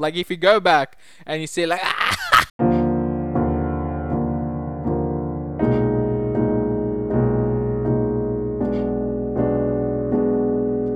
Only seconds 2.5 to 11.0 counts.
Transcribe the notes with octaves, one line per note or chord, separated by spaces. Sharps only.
D#2 D3 F3 A#3
D#2 D3 F3 A#3
D#2 D3 F3 A#3
D#2 D3 F3 A#3
B1 A#2 G#3 D#4
B1 A#2 G#3 D#4
B1 A#2 G#3 D#4
B1 A#2 G#3 D#4
B1 B2 G#3 D4
B1 B2 G#3 D4
B1 B2 G#3 D4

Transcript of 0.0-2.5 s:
Like if you go back and you see like